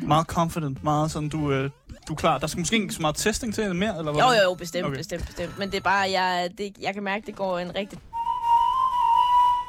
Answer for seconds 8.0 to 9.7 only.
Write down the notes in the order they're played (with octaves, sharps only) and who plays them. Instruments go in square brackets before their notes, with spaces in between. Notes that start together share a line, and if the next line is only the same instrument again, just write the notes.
[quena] A#5
B5
A#5
B5
C6
B5
A#5
B5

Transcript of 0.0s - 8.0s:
Meget confident, meget sådan, du, øh, du er klar. Der skal måske ikke så meget testing til mere, eller hvad? Jo, jo, jo, bestemt, Okay. bestemt, bestemt. Men det er bare, jeg, det, jeg kan mærke, at det går i en rigtig